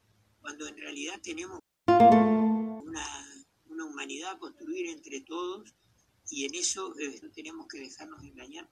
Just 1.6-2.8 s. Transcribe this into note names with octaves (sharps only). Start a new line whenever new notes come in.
F4
A#3
A3